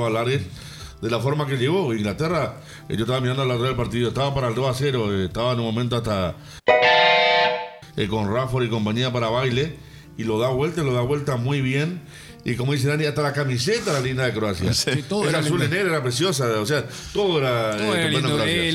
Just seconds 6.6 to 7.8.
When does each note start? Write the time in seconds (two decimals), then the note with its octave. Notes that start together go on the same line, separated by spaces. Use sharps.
6.68 B4 D#5 F#5
6.84 F5 A5